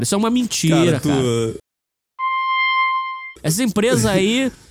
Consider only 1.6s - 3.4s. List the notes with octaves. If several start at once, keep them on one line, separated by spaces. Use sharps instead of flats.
C6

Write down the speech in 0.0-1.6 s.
Isso é uma mentira, Cara, tu- cara.